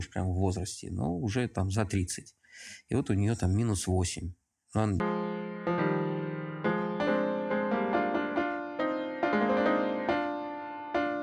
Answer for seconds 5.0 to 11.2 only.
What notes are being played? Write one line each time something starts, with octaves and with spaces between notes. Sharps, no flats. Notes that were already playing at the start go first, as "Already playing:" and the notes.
Already playing: F3 G#3
F3
D#3 G3
F3 G#3
D4
G#3 C4
G#3 C4
G3 A#3
D4 F4
D4 F4
D4 F4
C4 D#4
D4 F4
G#3
A#3
C4
D4
C4 D#4
D4 F4
D4 F4